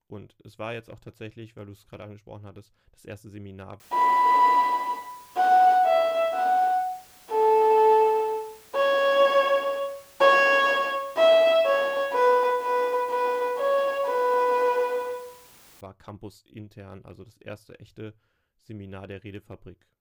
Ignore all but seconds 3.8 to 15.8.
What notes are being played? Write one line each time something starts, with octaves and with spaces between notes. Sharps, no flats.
B5
F#5
E5
F#5
A4
C#5
C#5
E5
C#5
B4
B4
B4
C#5
B4